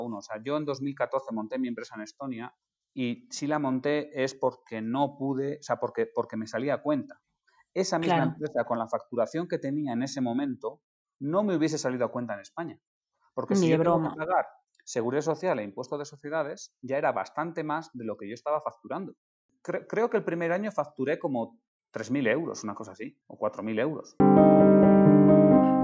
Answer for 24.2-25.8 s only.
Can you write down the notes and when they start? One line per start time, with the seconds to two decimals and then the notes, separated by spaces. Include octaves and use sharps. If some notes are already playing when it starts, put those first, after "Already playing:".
Already playing: D3 G3 C4
24.36 D#4
24.60 G3
24.83 G3
25.05 D3
25.28 D#4
25.51 C4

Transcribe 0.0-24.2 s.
uno. O sea, yo en 2014 monté mi empresa en Estonia y si la monté es porque no pude, o sea, porque, porque me salía a cuenta. Esa misma empresa, con la facturación que tenía en ese momento, no me hubiese salido a cuenta en España. Porque si yo tengo que pagar seguridad social e impuestos de sociedades, ya era bastante más de lo que yo estaba facturando. creo que el primer año facturé como 3.000 euros, una cosa así, o 4.000 euros.